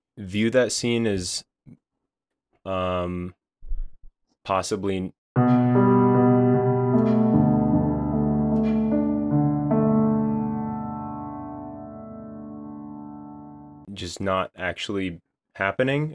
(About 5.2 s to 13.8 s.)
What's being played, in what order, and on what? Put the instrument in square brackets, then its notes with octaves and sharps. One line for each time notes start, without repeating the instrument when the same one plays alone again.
[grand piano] B2
G3
B2
B2
A3
D2
D2
A3
A3
D4
D3
A3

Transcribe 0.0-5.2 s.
view that scene as um possibly